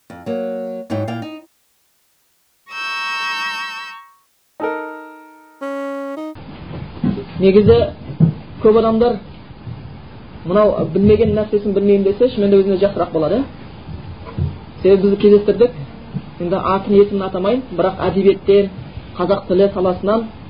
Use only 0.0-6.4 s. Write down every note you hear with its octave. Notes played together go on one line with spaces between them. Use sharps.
F2
F#3 A#3
G#2 F#3 D#4 E4 G5
A#2 E4 F5 G5
D#4
A#5 C#6 E6 G6
D#4 A4 A#4
C#4
D#4